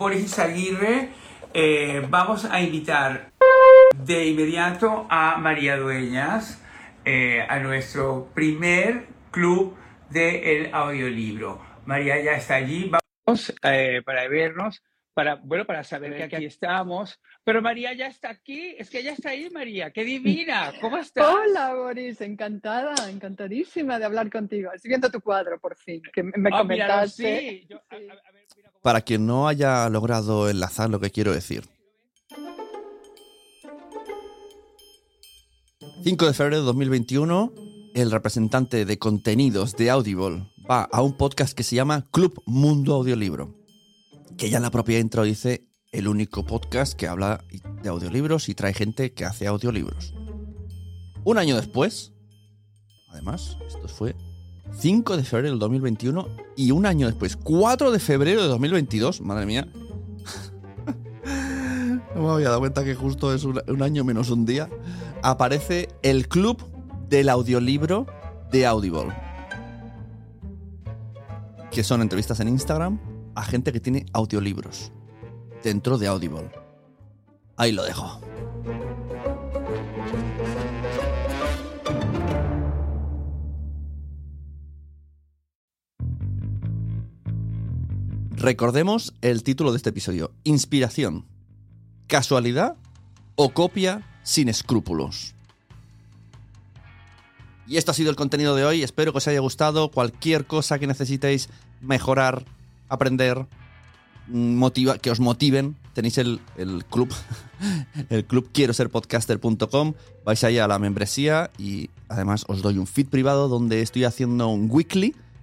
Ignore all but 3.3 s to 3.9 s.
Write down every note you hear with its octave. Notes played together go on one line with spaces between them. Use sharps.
C5